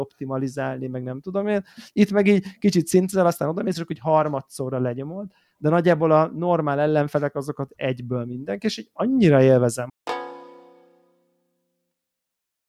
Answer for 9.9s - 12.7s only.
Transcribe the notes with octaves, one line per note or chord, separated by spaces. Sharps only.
F3 B3 C#4